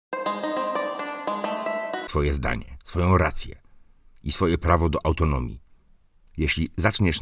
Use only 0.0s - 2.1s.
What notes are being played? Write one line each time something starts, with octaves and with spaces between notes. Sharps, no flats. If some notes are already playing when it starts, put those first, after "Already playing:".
C5
G#3
D#4
C4
D5
D4
G#3
A3
E5
F#4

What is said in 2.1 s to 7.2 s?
swoje zdanie, swoją rację i swoje prawo do autonomii. Jeśli zaczniesz